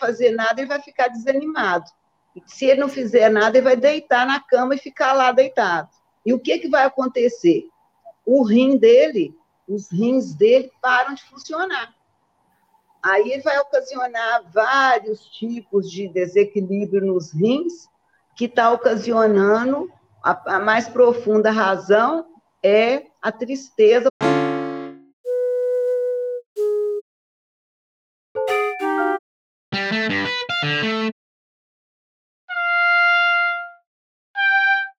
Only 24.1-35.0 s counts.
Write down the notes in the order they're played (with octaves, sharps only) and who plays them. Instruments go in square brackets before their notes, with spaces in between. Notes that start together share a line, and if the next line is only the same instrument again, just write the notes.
[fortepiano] D3 C#4 F4
[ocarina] B4
G#4
[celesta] A4 C5 A5
[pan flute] G#4 [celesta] F#5 A6 D7
[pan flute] D#4 [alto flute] G4
[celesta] F#4 F5 F6
[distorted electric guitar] G3
A3
G2
B4
F5
D3
A3
[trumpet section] F5
G5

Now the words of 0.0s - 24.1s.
fazer nada, ele vai ficar desanimado. E se ele não fizer nada, ele vai deitar na cama e ficar lá deitado. E o que, que vai acontecer? O rim dele, os rins dele param de funcionar. Aí ele vai ocasionar vários tipos de desequilíbrio nos rins, que está ocasionando a, a mais profunda razão é a tristeza